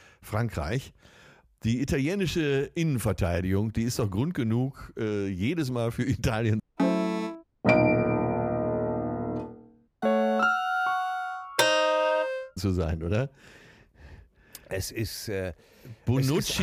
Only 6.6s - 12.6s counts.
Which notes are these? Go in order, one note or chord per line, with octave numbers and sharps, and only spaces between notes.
F#3 A3 C#4 E4 C5
D#1 B1 D#4 D7
A3 C#5 F#5
E6 F6
C#6
D#4 C5